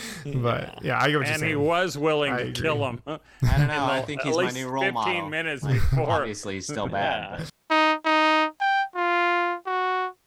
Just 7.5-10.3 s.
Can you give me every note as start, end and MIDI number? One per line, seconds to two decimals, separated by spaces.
7.70 7.93 63
8.05 8.45 63
8.61 8.83 79
8.95 9.55 65
9.67 10.07 66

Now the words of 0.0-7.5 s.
But yeah, I get what you're And he was willing I to agree. kill him. I don't know. I think at he's my least new role 15 model. minutes before. Obviously, he's still bad.